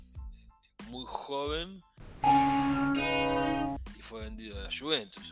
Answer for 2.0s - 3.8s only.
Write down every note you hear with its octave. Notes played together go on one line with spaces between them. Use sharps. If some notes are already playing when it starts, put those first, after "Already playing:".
C#2 D3 C#4 G#5
C#3 D#4 B4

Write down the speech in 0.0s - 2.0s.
muy joven